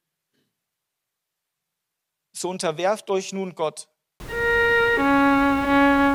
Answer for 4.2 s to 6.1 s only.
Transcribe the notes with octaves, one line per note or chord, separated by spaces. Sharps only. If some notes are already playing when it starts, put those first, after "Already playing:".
A#4
C#4
C#4